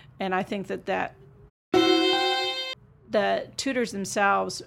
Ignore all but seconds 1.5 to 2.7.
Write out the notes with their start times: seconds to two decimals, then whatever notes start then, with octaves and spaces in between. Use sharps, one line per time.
1.74 E4 F#4 C5
2.13 G5